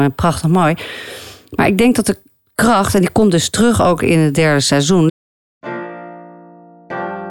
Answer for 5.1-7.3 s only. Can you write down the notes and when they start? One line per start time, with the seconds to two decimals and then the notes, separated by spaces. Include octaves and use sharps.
5.63 F3 A#3 D4 F4
6.90 G2 F3 D4 G4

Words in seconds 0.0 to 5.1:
En prachtig mooi. Maar ik denk dat de kracht, en die komt dus terug ook in het derde seizoen...